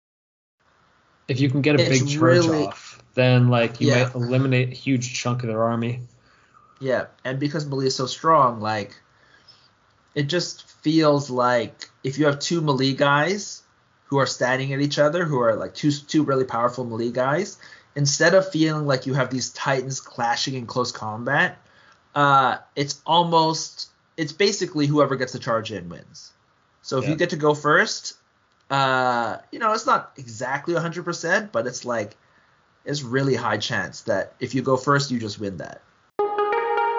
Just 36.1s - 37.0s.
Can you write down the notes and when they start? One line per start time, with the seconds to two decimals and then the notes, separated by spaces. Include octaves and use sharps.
36.19 G#4
36.38 G#4
36.52 A#4
36.58 G#4
36.77 A#4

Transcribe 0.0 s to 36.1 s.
If you can get a big charge really- off, then like you Yeah. might eliminate a huge chunk of their army. Yeah, and because melee is so strong, like it just feels like if you have two melee guys who are standing at each other, who are like two two really powerful melee guys, instead of feeling like you have these titans clashing in close combat, uh, it's almost it's basically whoever gets the charge in wins. So if Yeah. you get to go first, uh, you know it's not exactly 100%, but it's like it's really high chance that if you go first, you just win that.